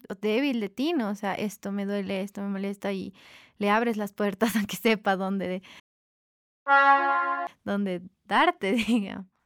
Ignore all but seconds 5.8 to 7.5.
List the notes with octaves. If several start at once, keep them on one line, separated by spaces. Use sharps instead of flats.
C#4
F4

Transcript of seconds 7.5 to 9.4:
dónde darte, diga.